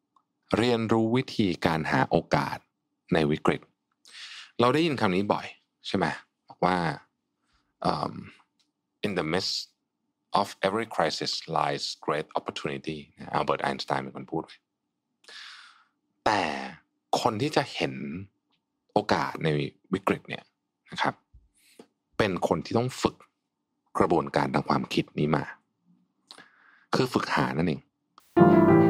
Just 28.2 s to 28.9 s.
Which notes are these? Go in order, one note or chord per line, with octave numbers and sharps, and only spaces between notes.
G1 G2 E3 A3 F4
E4
A2 E3 G4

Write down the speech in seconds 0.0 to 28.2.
เรียนรู้วิธีการหาโอกาสในวิกฤตเราได้ยินคำนี้บ่อยใช่ไหมบอกว่า um, in the midst of every crisis lies great opportunity อัลเบิร์ตไอน์สไตน์เป็นคนพูดไว้แต่คนที่จะเห็นโอกาสในวิกฤตเนี่ยนะครับเป็นคนที่ต้องฝึกกระบวนการทางความคิดนี้มาคือฝึกหานั่นเอง